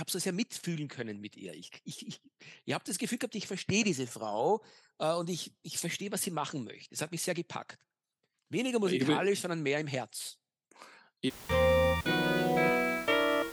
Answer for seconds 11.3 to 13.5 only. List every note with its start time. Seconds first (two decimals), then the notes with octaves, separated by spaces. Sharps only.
11.49 E2 A#3 C4 C5 A#5 D6
12.06 D#3 F3 F#3 B3 D#4 F#4 B4
12.57 E4
13.08 D4 E4 A#4 C#5 D5 E5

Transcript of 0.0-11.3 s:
habe so sehr mitfühlen können mit ihr. Ich, ich, ich, ich habe das Gefühl gehabt, ich verstehe diese Frau äh, und ich, ich verstehe, was sie machen möchte. Es hat mich sehr gepackt. Weniger musikalisch, sondern mehr im Herz. Ich